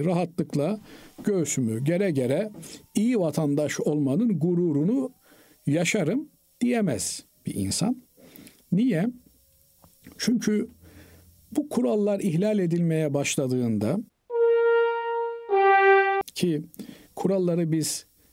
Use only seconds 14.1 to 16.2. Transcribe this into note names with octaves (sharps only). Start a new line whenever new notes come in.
A#4
G4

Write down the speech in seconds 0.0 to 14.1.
rahatlıkla göğsümü gere gere iyi vatandaş olmanın gururunu yaşarım diyemez bir insan. Niye? Çünkü bu kurallar ihlal edilmeye başladığında